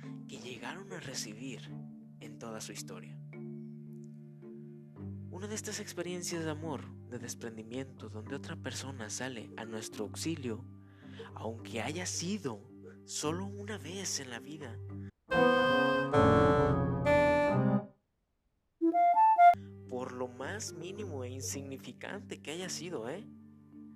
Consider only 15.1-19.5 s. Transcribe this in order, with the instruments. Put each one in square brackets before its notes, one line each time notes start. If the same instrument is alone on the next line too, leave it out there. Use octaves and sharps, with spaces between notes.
[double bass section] E3 B3 [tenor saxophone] C5
[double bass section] C#3
[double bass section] F1 A2 C#4 [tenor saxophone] D3
[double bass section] F1 B1 C#3
[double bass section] E2 [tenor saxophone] D4
[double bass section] C3 G3 G#3
[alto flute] E4
F5
A5
F5